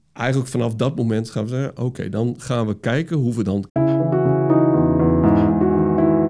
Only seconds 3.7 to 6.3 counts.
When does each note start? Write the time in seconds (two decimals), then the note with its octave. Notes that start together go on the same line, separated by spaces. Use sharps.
3.76 C#3 E4
4.00 E3
4.12 F#4
4.25 C#3
4.50 E3 D#4
4.74 E2
5.00 E2
5.23 G#2 E4
5.49 G#2
5.61 F#4
5.73 D#3
5.98 D#3 E4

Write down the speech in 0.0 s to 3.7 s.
eigenlijk vanaf dat moment gaan we zeggen: oké, dan gaan we kijken hoe we dan